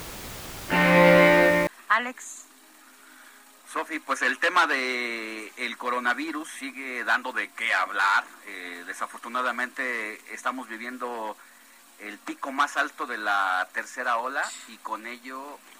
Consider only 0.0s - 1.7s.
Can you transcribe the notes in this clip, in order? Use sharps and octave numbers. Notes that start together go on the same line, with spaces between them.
F2 F3 C4 D4